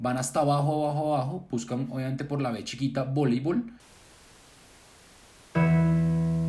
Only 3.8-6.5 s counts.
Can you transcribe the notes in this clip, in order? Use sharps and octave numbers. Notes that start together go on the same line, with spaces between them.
E2 E3 E5 G#6 C#7